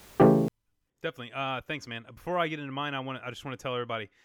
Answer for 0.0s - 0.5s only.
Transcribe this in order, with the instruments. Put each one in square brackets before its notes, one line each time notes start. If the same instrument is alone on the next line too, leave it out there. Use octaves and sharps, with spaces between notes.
[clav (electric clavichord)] C#3 E3 A3 G4